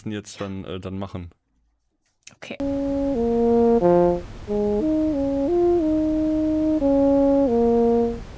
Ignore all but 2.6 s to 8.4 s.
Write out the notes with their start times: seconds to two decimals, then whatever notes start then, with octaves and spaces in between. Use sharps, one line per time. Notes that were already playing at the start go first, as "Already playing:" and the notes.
Already playing: C#4
3.15 A#3
3.81 F3
4.48 G#3
4.81 D#4
5.15 C#4
5.48 F4
5.81 D#4
6.81 C#4
7.48 A#3